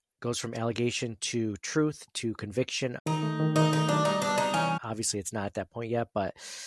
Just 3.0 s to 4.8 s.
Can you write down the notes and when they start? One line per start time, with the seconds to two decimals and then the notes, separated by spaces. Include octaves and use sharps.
3.06 D#3 D#4
3.23 A3
3.39 D#3
3.56 D#3 D#4
3.72 A3 D#4
3.89 F#3 D4
4.05 G3 D#4
4.22 B3 D4
4.38 C3 D#4
4.54 E3 C#4